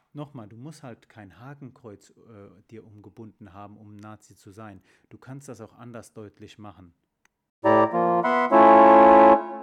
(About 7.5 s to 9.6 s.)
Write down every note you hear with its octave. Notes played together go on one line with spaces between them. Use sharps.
A2 E4 G4 D5 A#5
F3 A#3 F4
B3 E5 F#5 B5 C6
A3 C#4 E4 F4 C#5 E5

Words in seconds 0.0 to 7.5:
nochmal, du musst halt kein Hakenkreuz äh, dir umgebunden haben, um Nazi zu sein. Du kannst das auch anders deutlich machen.